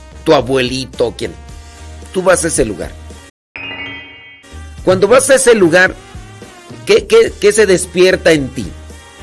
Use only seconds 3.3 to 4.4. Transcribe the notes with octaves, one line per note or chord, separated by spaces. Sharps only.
D#7
F7
B6
C#7
G7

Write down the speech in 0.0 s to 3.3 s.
tu abuelito, quien. Tú vas a ese lugar.